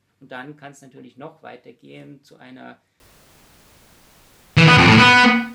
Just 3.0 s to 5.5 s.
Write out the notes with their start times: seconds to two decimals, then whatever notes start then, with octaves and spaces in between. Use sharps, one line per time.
4.57 E3
4.67 B3
4.77 F2
4.87 A2
4.97 B3